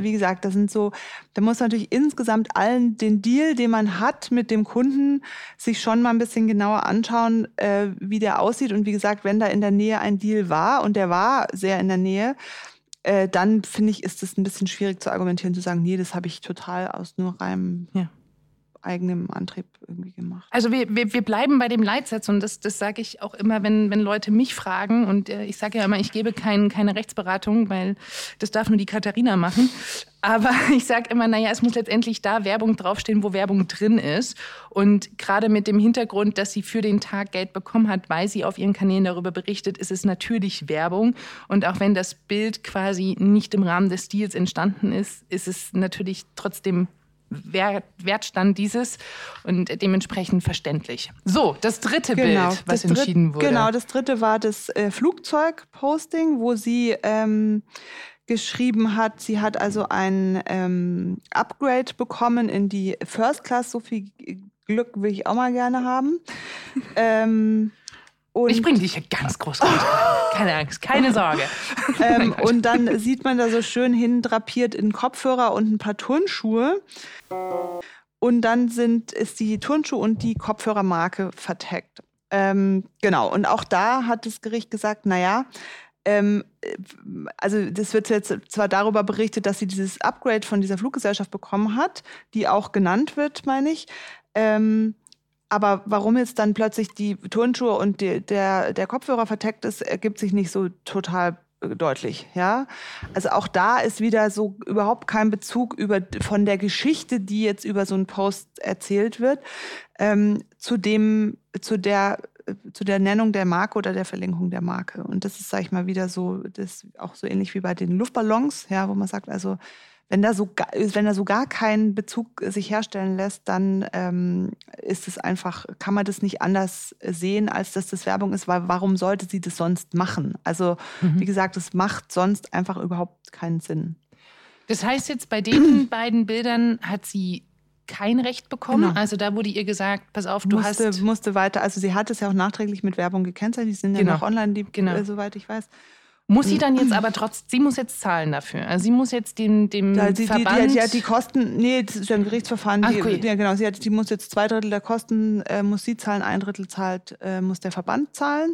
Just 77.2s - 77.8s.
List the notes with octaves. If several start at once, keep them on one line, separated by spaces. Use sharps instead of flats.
F#3
F3